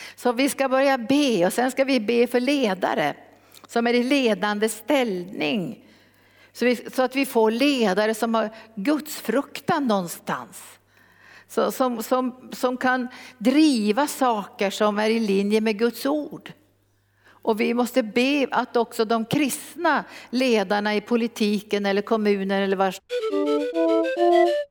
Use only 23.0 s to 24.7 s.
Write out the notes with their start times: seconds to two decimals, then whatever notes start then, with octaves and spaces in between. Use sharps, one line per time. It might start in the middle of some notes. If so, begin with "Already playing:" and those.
23.10 B4
23.21 A4
23.31 D4 G4
23.46 A4
23.59 B4
23.74 E4 B4
23.88 A4
24.03 C5
24.17 F4 D5
24.31 E5
24.45 D5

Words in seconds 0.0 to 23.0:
Så vi ska börja be och sen ska vi be för ledare som är i ledande ställning. Så, vi, så att vi får ledare som har gudsfruktan någonstans. Så, som, som, som kan driva saker som är i linje med Guds ord. Och vi måste be att också de kristna ledarna i politiken eller kommunen eller vars